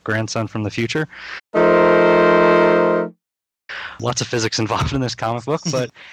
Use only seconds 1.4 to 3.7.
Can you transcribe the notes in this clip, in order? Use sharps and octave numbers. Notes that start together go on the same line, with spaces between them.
F3 A3 D#4 A#4 C5